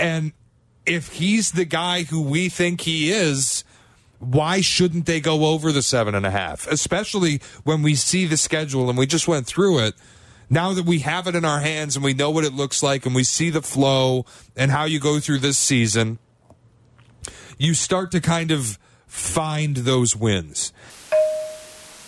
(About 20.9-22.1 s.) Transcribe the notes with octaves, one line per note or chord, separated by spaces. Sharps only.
D#5